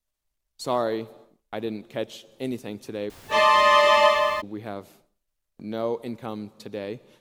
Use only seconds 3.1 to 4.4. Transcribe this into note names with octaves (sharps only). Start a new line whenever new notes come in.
D5 D#5 A5 C6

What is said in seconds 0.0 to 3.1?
Sorry, I didn't catch anything today.